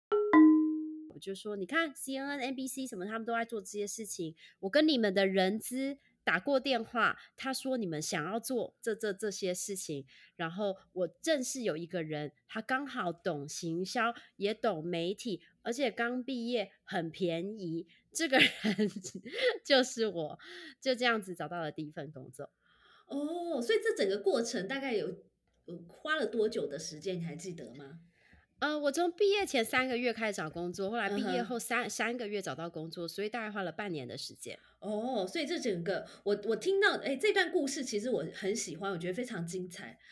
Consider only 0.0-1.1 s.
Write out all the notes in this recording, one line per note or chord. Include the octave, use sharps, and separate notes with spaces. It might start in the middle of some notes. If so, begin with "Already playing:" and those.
G#4
D#4